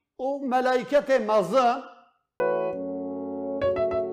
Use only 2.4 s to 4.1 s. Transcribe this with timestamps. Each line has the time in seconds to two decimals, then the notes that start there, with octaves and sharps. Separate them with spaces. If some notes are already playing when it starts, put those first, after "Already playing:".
Already playing: E3 A3 F#4 B4 C#5
2.71 F#2 F#3 A3 C#4
3.61 F#2 C#3 A3 F#4 C#5
3.76 E5
3.91 E5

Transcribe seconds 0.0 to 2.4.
بيجن جبرائيل وملائكة مزان